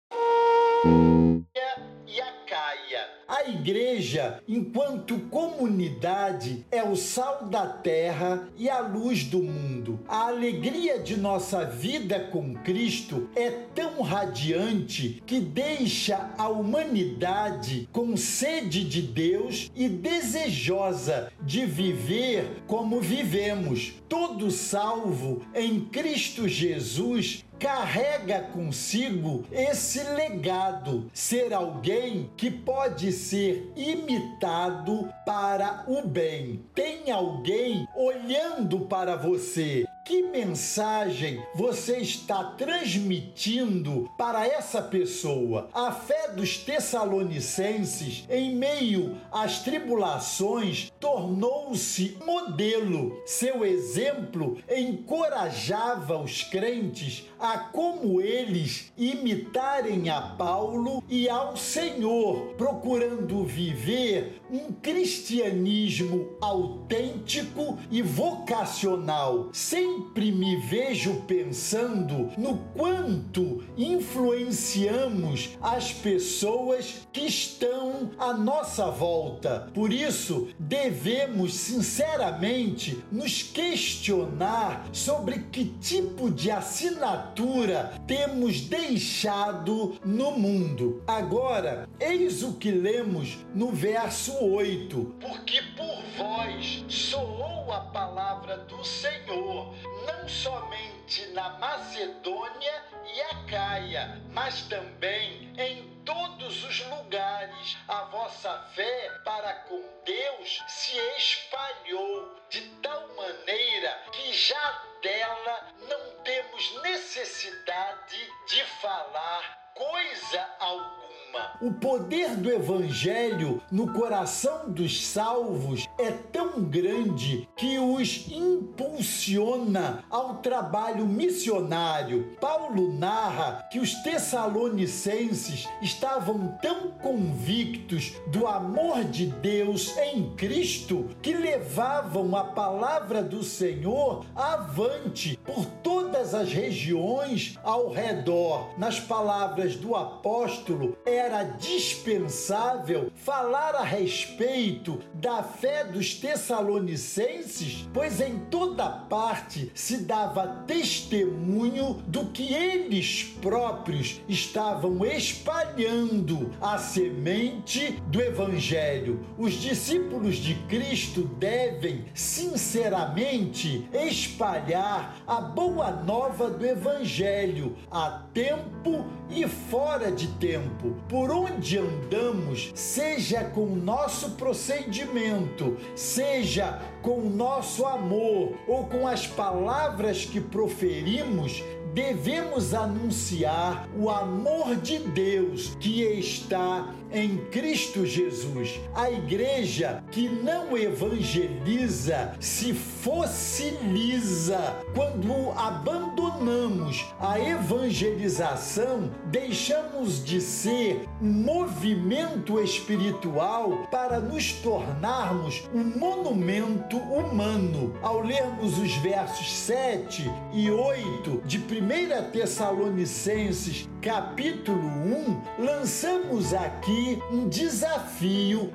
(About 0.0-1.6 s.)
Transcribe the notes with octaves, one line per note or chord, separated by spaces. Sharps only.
A#4
E2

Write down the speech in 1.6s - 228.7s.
A igreja, enquanto comunidade, é o sal da terra e a luz do mundo. A alegria de nossa vida com Cristo é tão radiante que deixa a humanidade com sede de Deus e desejosa de viver como vivemos. Todo salvo em Cristo Jesus carrega consigo esse legado, ser alguém que pode ser imitado para o bem. Tem alguém olhando para você que mensagem você está transmitindo para essa pessoa? A fé dos Tessalonicenses, em meio às tribulações, tornou-se modelo. Seu exemplo encorajava os crentes a, como eles, imitarem a Paulo e ao Senhor, procurando viver um cristianismo autêntico e vocacional, sem sempre me vejo pensando no quanto influenciamos as pessoas que estão à nossa volta. Por isso, devemos sinceramente nos questionar sobre que tipo de assinatura temos deixado no mundo. Agora, eis o que lemos no verso 8: Porque por vós soou a palavra do Senhor não somente na Macedônia e Acaia, mas também em todos os lugares. A vossa fé para com Deus se espalhou de tal maneira que já dela não temos necessidade de falar coisa alguma. O poder do Evangelho no coração dos salvos é tão grande que os impulsiona ao trabalho missionário. Paulo narra que os tessalonicenses estavam tão convictos do amor de Deus em Cristo que levavam a palavra do Senhor avante por todas as regiões ao redor. Nas palavras do apóstolo, era dispensável falar a respeito da fé dos Tessalonicenses, pois em toda parte se dava testemunho do que eles próprios estavam espalhando a semente do Evangelho. Os discípulos de Cristo devem, sinceramente, espalhar a boa nova do Evangelho a tempo e fora de tempo. Por onde andamos, seja com o nosso procedimento, seja com o nosso amor ou com as palavras que proferimos, devemos anunciar o amor de Deus que está em Cristo Jesus. A igreja que não evangeliza se fossiliza. Quando abandonamos a evangelização, deixamos de ser um movimento espiritual para nos tornarmos um monumento humano. Ao lermos os versos 7 e 8 de 1 Tessalonicenses, capítulo 1, lançamos aqui um desafio